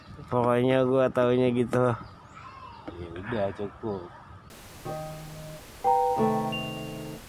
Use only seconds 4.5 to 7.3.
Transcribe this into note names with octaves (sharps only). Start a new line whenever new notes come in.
D#3 D#5
B4 G5 A#5
C3 D#3 A3
F7